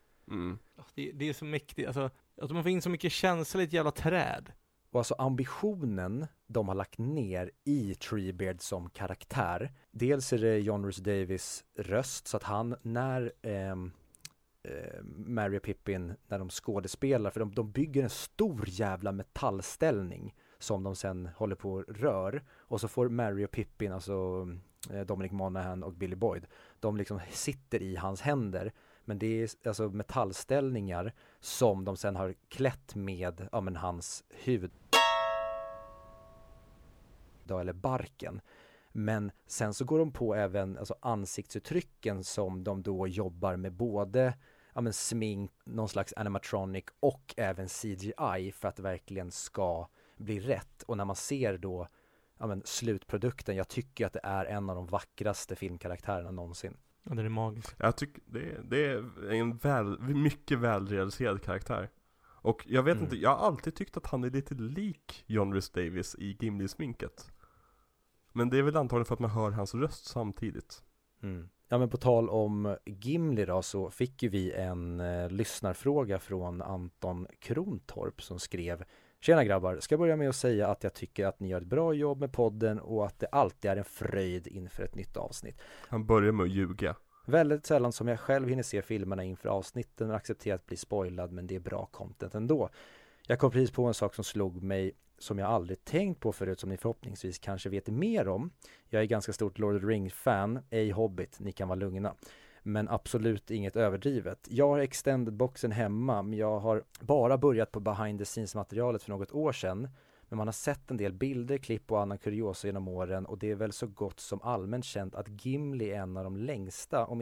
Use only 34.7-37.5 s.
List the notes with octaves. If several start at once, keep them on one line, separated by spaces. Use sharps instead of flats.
C#5 E5 A#5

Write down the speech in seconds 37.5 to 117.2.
då, eller barken. Men sen så går de på även alltså ansiktsuttrycken som de då jobbar med både ja men smink, någon slags animatronic och även CGI för att det verkligen ska bli rätt. Och när man ser då ja men slutprodukten, jag tycker att det är en av de vackraste filmkaraktärerna någonsin. Ja, den är magisk. Jag tycker det, det är en väl, mycket välrealiserad karaktär Och jag vet Mm. inte, jag har alltid tyckt att han är lite lik John Rhys Davis i Gimli-sminket Men det är väl antagligen för att man hör hans röst samtidigt Mm. Ja men på tal om Gimli då så fick ju vi en eh, lyssnarfråga från Anton Krontorp som skrev Tjena grabbar, ska börja med att säga att jag tycker att ni gör ett bra jobb med podden och att det alltid är en fröjd inför ett nytt avsnitt. Han börjar med att ljuga Väldigt sällan som jag själv hinner se filmerna inför avsnitten och accepterar att bli spoilad men det är bra content ändå. Jag kom precis på en sak som slog mig som jag aldrig tänkt på förut som ni förhoppningsvis kanske vet mer om. Jag är ganska stort Lord of the Rings-fan, ej Hobbit, ni kan vara lugna. Men absolut inget överdrivet. Jag har extended-boxen hemma, men jag har bara börjat på behind the scenes-materialet för något år sedan. Men man har sett en del bilder, klipp och annan kuriosa genom åren och det är väl så gott som allmänt känt att Gimli är en av de längsta, om